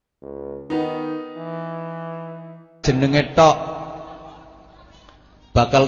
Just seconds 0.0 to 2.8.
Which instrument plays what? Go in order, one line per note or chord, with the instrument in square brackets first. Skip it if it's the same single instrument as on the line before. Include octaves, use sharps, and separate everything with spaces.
[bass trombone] C#2
[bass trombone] D#3 [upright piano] B3 D#4
[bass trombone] E3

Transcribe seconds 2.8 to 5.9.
jenenge tok. Bakal